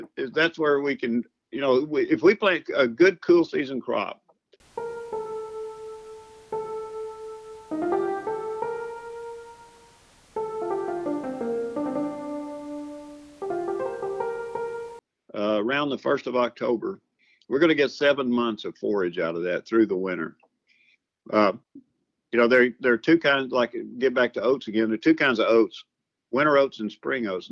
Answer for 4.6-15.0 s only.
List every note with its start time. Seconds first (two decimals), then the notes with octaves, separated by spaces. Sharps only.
4.77 A#4
5.12 A4
6.52 A4
7.71 D#4
7.82 F4
7.92 G4
8.27 A4
8.62 A#4
10.36 A4
10.62 F4
10.70 G4
10.88 F4
11.06 D4
11.24 C4
11.41 A#3
11.76 D4
11.86 C4
11.95 D4
13.42 G4
13.50 F4
13.68 G4
13.80 C5
13.86 A#4
14.02 G4
14.20 A#4
14.55 A#4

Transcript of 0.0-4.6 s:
is that's where we can, you know, we, if we plant a good cool season crop